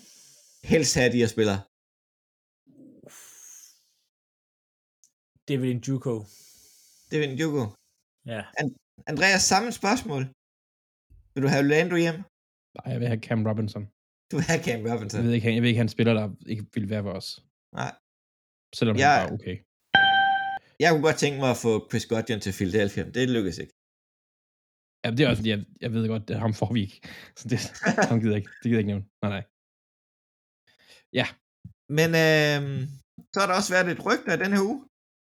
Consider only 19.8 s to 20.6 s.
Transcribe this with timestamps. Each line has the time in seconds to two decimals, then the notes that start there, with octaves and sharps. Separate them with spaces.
19.95 G5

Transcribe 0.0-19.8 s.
helst have de her spillere? David Njuko. David Njoku. Ja. Andreas, samme spørgsmål. Vil du have Lando hjem? Nej, jeg vil have Cam Robinson. Du vil have Cam Robinson. Jeg ved ikke, jeg ved ikke, han spiller, der ikke vil være for os. Nej. Selvom Jeg- han var okay.